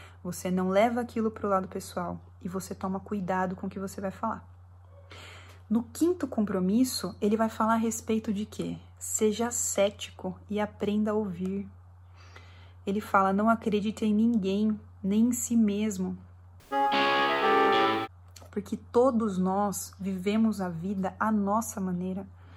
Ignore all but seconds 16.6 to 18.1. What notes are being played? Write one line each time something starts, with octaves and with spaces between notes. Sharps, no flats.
C#4 G#4
G#3 C#4 C#5
E5
G4 A4
A2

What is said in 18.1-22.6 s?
porque todos nós vivemos a vida à nossa maneira